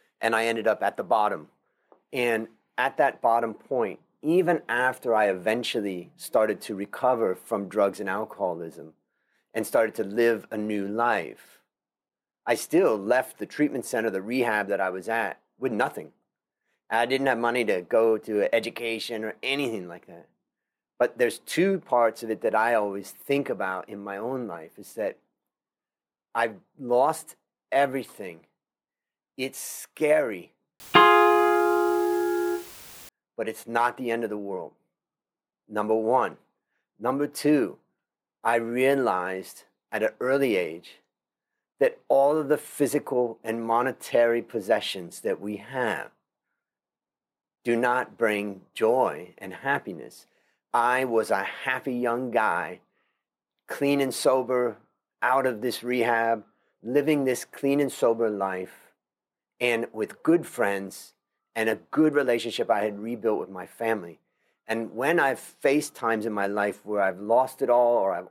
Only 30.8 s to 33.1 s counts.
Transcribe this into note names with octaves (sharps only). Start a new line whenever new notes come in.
F4 G#4 C6